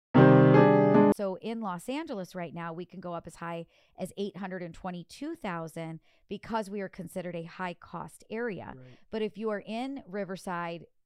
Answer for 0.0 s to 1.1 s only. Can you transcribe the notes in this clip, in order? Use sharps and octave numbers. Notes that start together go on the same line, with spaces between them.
C3 D#3 G3 C4
G3 D4 G#4
G#3 D4 G#4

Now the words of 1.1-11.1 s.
So in Los Angeles right now, we can go up as high as 822,000 because we are considered a high cost area. Right. But if you are in Riverside